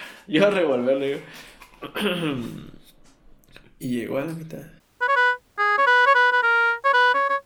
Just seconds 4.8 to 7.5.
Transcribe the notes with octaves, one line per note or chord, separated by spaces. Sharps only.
B4
C#5
B4
G#4
C#5
B4
C#5
B4
B4
A#4
C#5
B4
C#5
C#5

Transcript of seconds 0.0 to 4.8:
Yo a revolverlo yo. y llegó a la mitad.